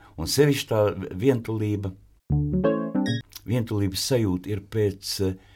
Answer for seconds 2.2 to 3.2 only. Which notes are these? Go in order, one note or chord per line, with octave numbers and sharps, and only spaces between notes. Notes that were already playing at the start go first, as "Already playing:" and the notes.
D2 D3
D2 F#3
E3 A3 C#4 C5 C#5
G3 C4 D4
A#2 C#3 G#6 A#6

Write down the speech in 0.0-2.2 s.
un sevišķi tā vientulība,